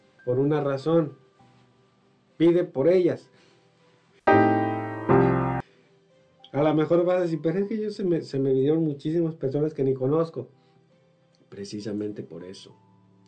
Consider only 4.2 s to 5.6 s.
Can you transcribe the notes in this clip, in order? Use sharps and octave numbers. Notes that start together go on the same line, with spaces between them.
A2 A3 C4 D#4 G4
C2 C3 F3 C4